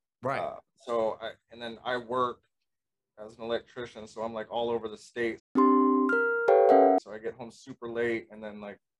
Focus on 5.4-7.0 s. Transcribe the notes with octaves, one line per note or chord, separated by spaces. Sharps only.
C4 D4 G4 C6
A#4 F6
G4 A4 B4 C#5 F5 G5
C#4 A#4 E5 F#5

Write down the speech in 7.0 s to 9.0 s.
So I get home super late, and then like